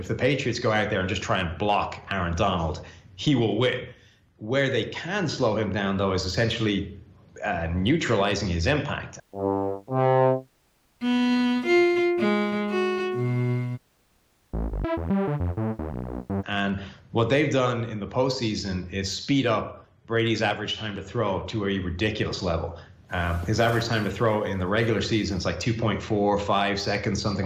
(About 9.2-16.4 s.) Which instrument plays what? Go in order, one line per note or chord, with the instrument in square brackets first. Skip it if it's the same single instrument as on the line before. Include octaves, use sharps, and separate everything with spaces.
[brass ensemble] G2
C3
[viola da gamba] B3
F4
G#3
F#4
B2
[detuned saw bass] A1
G1
E4
E2
G3
D3
F2
A2
D#2
B1
G2